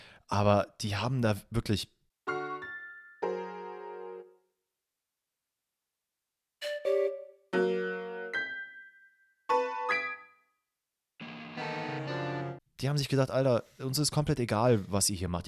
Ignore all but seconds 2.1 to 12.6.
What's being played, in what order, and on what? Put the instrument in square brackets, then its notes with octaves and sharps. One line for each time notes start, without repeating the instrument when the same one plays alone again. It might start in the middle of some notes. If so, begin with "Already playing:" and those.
[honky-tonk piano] D3 F#4 C#6 F6 C7
A6
F#3 G#4 A#4 C5
[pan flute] D5
[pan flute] G4 [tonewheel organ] C#5 D5
[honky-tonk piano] F#3 A#3
G6 B6
B4 A5 C#6
D#6 G#6 B6 D7
[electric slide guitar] D3 E3 A#3
[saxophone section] D#3 [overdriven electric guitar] B3 A4
[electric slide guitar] C#3
[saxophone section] F#2 F3 [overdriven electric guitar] D4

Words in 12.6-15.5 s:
die haben sich gedacht, Alter, uns ist komplett egal, was ihr hier macht.